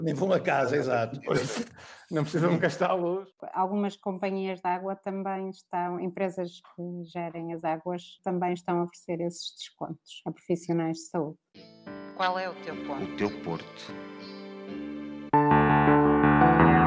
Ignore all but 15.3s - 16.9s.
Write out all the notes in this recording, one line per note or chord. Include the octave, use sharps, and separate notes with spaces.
D3 A5
D2
D2
D3
D2
D2
E3 F#5
E2